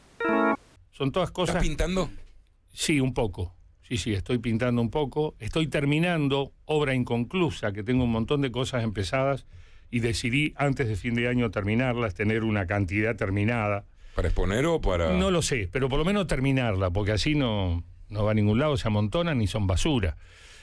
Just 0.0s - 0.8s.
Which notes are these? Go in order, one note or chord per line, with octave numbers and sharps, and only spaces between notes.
A3 C#4 E4 A#4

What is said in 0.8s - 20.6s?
Son todas ¿Estás cosas. pintando? Sí, un poco. Sí, sí, estoy pintando un poco. Estoy terminando obra inconclusa, que tengo un montón de cosas empezadas y decidí antes de fin de año terminarlas, tener una cantidad terminada. ¿Para exponer o para.? No lo sé, pero por lo menos terminarla, porque así no, no va a ningún lado, se amontonan y son basura.